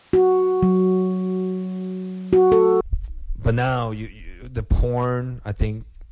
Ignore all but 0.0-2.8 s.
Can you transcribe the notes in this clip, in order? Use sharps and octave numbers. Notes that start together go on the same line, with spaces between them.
F#4
F#3
F#4
A4